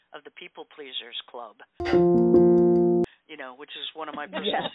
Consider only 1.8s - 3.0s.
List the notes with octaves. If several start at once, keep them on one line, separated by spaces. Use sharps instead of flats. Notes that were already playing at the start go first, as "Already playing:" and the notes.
Already playing: F4
F3
A#3
F3